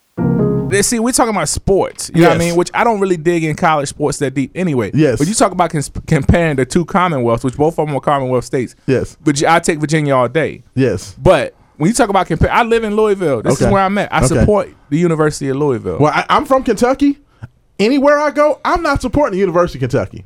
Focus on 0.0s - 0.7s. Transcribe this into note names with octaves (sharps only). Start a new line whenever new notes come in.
C#2 C3 F3 A#3 A#4
G#3 G#4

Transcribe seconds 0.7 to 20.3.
See, we're talking about sports. You know what I mean? Which I don't really dig in college sports that deep anyway. Yes. But you talk about comparing the two Commonwealths, which both of them are Commonwealth states. Yes. But I take Virginia all day. Yes. But when you talk about compare, I live in Louisville. This Okay. is where I'm at. I Okay. support the University of Louisville. Well, I, I'm from Kentucky. Anywhere I go, I'm not supporting the University of Kentucky.